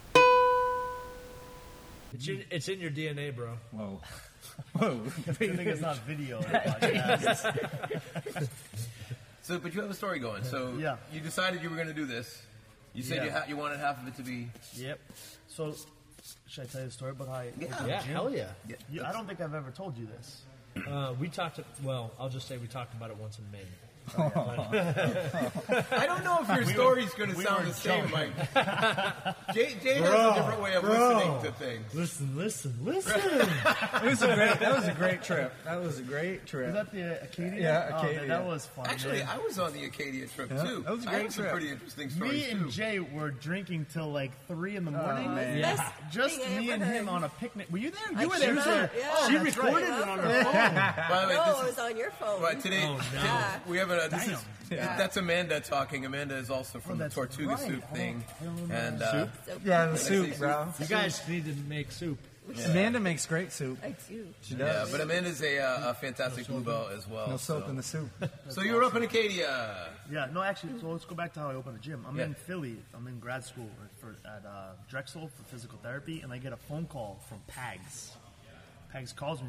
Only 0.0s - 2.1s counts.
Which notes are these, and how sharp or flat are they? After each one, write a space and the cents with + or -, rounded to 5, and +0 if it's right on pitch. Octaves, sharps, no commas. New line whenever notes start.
B4 +15